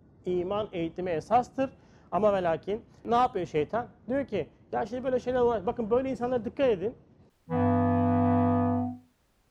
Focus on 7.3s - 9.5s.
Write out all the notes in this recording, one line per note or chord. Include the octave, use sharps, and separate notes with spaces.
G2 E3 B3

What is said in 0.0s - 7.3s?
İman eğitimi esastır. Ama ve lakin ne yapıyor şeytan? Diyor ki ya şimdi böyle şeyler var. Bakın böyle insanlara dikkat edin.